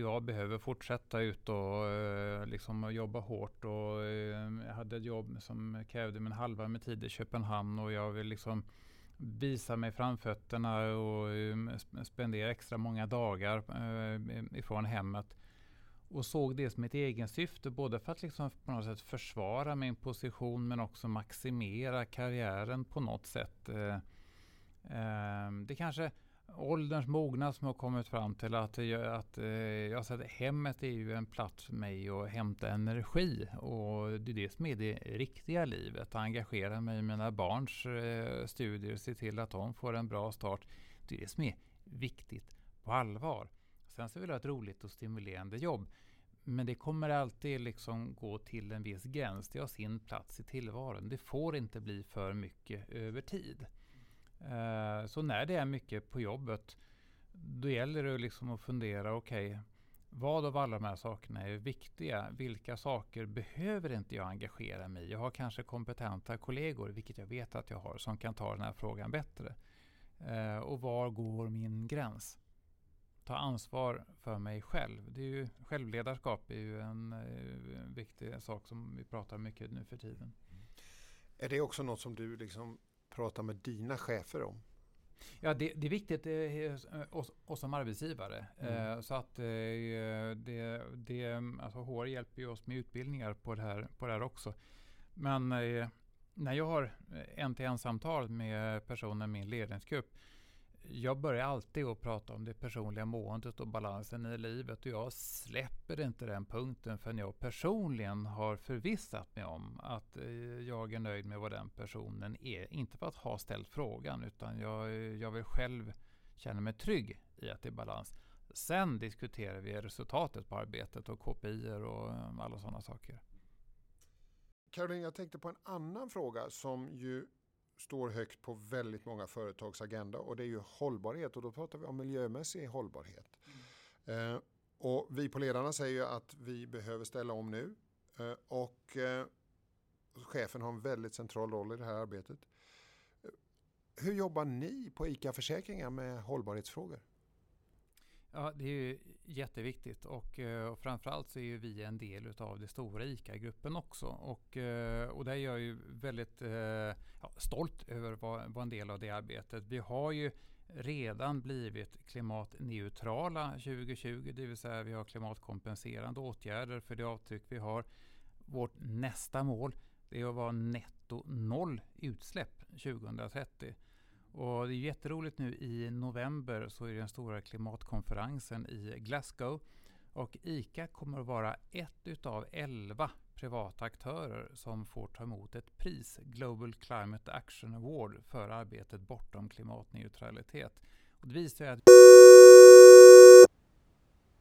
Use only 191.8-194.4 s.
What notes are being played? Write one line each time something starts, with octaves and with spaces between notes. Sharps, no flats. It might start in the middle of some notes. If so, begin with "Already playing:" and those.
F#4 B4